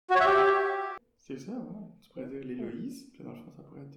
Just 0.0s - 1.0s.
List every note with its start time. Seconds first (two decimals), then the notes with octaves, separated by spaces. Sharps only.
0.10 F#4
0.15 C#5
0.21 E5
0.26 G4